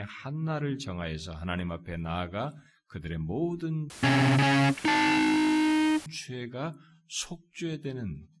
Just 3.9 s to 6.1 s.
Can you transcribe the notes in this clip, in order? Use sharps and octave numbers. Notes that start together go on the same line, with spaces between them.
C3 C#4
C#3 C#4
D#4 A5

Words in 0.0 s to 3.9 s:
한 날을 정하여서 하나님 앞에 나아가 그들의 모든